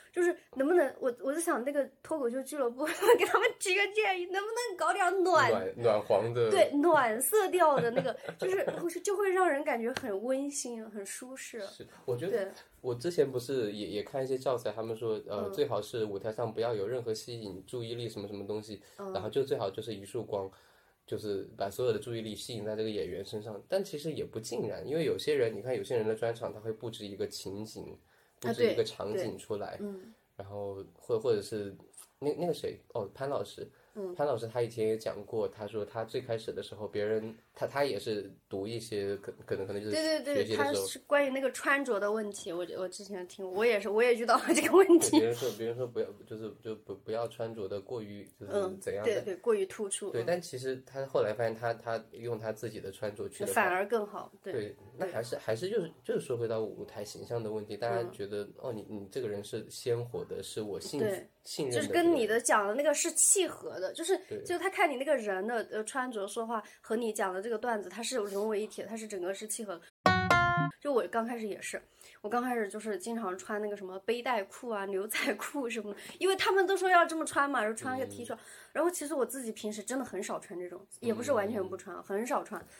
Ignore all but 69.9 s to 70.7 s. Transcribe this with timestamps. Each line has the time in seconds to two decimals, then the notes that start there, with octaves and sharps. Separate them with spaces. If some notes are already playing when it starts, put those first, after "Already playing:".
70.06 F2 G#2 F#3 F#4
70.30 G1 C#2 B2 F4
70.57 D#3 C#4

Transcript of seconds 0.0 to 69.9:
就是能不能我我就想那个脱口秀俱乐部给他们提个建议，能不能搞点暖暖暖黄的，对暖色调的那个，就是就会让人感觉很温馨、很舒适。是，我觉得我之前不是也也看一些教材，他们说呃、最好是舞台上不要有任何吸引注意力什么什么东西，然后就最好就是一束光。就是把所有的注意力吸引在这个演员身上，但其实也不尽然，因为有些人，你看有些人的专场，他会布置一个情景，布置一个场景出来，嗯，然后或或者是那那个谁哦，潘老师，嗯潘老师他以前也讲过，他说他最开始的时候，别人他他也是读一些可可能可能就是对对对，他学习的时候，是关于那个穿着的问题，我我之前听，我也是，我也遇到了这个问题。别人说别人说不要就是就不不要穿着的过于就是嗯，怎样的。对对，过于突出，对，但其实他后来发现他，他用他自己的穿着去反而更好。对，对，那还是还是就是就是说回到舞台形象的问题，大嗯家觉得、哦，你你这个人是鲜活的，是我信对信任，就是跟你的讲的那个是契合的，就是就是他看你那个人的呃穿着说话和你讲的这个段子，它是融为一体的，它是整个是契合的。